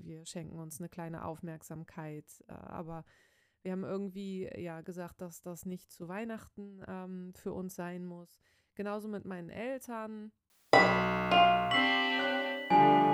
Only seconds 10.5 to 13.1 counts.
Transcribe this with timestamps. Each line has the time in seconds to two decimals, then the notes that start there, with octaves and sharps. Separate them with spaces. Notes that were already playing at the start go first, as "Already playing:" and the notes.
10.73 B1 B5
11.31 F4
11.71 C4 D4 G4 C#6 E6 B6 C7 F#7
12.18 C#5 F#6
12.70 D3 F3 G3 A3 D4 G#5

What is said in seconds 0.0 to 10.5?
wir schenken uns eine kleine Aufmerksamkeit. Äh, aber wir haben irgendwie ja gesagt, dass das nicht zu Weihnachten ähm, für uns sein muss. Genauso mit meinen Eltern.